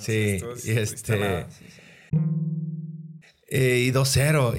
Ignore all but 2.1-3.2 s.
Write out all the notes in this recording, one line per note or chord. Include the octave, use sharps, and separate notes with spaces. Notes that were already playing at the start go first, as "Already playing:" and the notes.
D#3 F3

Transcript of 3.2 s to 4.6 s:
Eh, y 2-0.